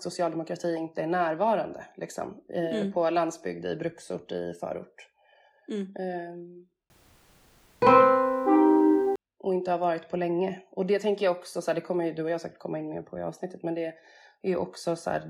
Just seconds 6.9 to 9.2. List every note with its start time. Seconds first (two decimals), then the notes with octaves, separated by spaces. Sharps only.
7.82 C4 B4
8.46 D#4 G4